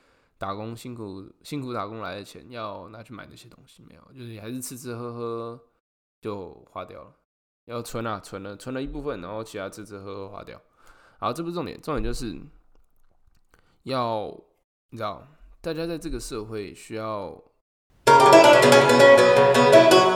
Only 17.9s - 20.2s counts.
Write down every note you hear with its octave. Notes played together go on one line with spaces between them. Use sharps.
C#3 A#4
G4
F#3
E4
F#3 D4
C#4
C#3 B3
C#4
C#3
B3
F#3 C#4
F#3 B3
C#3
C#3 B3
F#3 E4
F#3 F#4